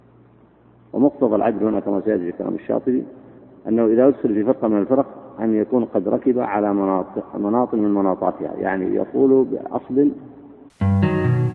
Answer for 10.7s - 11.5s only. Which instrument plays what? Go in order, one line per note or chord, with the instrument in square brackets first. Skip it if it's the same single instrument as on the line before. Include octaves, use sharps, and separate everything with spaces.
[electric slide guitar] G2
D#3 F#3
B2